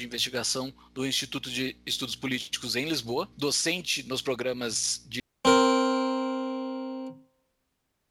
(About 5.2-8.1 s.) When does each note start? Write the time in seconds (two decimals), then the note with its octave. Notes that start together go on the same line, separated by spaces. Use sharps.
5.45 C4 A#4